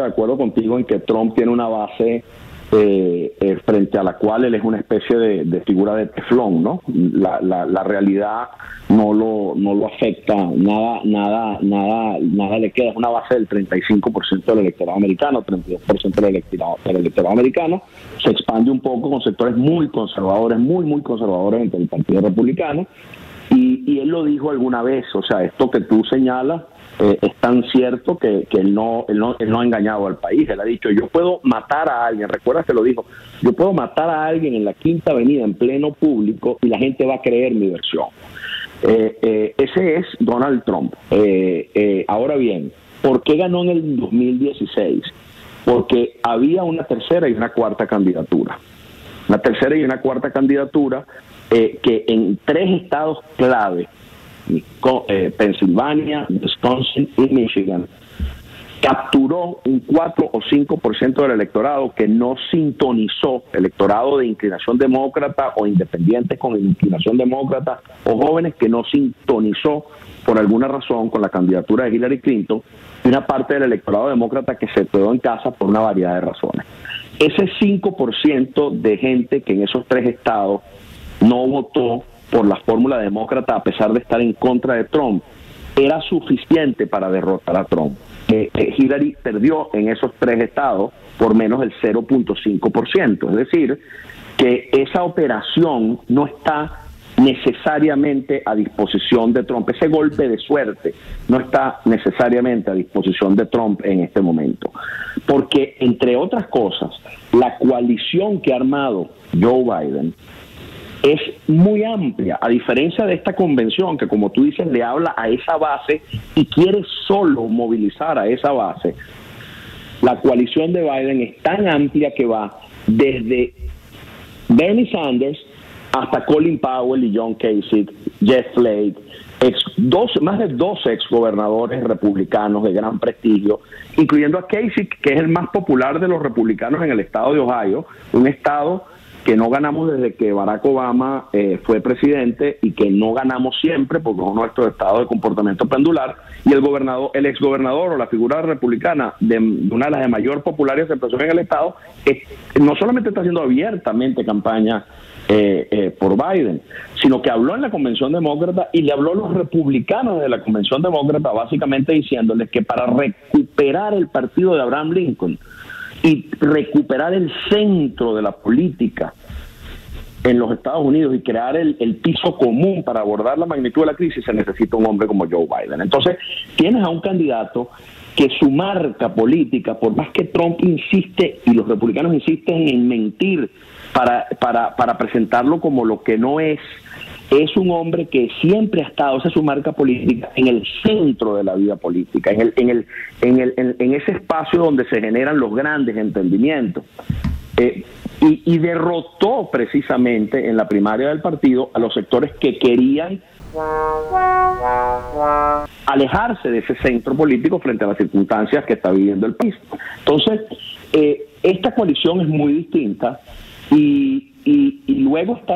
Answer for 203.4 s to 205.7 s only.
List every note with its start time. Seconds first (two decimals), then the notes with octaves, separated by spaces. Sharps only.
203.54 D#3
204.11 F#4
204.58 B2
205.13 D3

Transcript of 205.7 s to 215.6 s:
alejarse de ese centro político frente a las circunstancias que está viviendo el país. Entonces, eh, esta coalición es muy distinta y, y, luego está